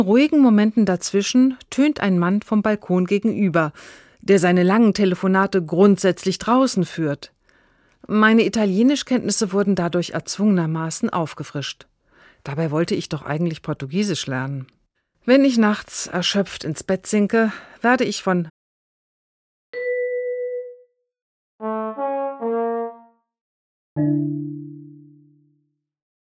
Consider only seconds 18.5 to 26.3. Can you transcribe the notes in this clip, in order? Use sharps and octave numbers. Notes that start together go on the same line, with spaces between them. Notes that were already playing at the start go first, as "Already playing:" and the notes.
B4
A3
C#4
A#3
D3 D4 E4